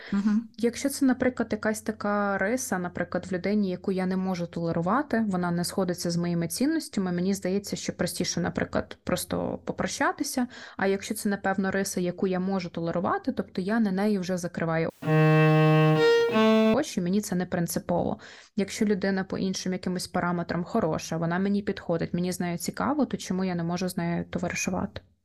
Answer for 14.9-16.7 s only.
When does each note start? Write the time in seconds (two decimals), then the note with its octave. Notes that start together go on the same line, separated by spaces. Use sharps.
15.05 D#3
15.98 A#4
16.32 A3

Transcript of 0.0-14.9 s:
Угу. Якщо це, наприклад, якась така риса, наприклад, в людині, яку я не можу толерувати, вона не сходиться з моїми цінностями, мені здається, що простіше, наприклад, просто попрощатися. А якщо це, напевно, риса, яку я можу толерувати, тобто я на неї вже закриваю